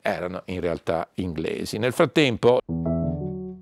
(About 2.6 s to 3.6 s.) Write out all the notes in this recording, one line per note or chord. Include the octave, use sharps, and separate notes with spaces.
E2
E2 E5
D3
F#3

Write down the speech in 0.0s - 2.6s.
erano in realtà inglesi. Nel frattempo